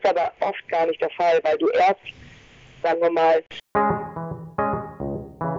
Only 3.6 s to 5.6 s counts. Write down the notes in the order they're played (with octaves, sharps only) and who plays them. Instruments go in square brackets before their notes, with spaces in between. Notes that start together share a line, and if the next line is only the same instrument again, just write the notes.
[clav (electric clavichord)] G#3 C#4 G#4 D#5
E3
G#3 C#4 G#4 D#5
C#2
C#3 E3